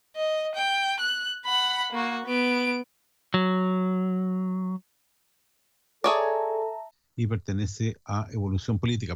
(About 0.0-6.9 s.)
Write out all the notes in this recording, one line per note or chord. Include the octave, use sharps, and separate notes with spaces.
D#5
G5
F#6
F#5 B5
A#3 F#4
B3 D7
F#3
G#4 A4 C#5 D5 E5 A5 A#5